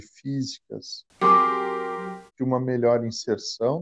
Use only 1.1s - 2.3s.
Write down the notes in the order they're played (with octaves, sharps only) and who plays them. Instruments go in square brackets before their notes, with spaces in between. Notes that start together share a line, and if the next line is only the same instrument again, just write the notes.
[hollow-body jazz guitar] F#3 C4 G#4 [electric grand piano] G4 A#4 C6 [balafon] D6